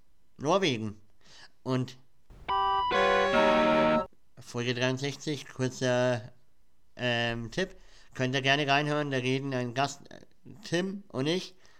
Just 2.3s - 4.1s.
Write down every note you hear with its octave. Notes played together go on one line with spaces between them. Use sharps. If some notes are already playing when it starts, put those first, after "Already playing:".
G4 B5
G3 F4 B4 C#5 F#5
F#3 A#3 D#4 D#5 A#5 E6